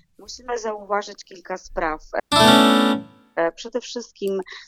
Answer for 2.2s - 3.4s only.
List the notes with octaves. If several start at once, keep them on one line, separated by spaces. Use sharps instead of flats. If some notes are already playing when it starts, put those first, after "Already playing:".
A3 B3 C#4 D4 E4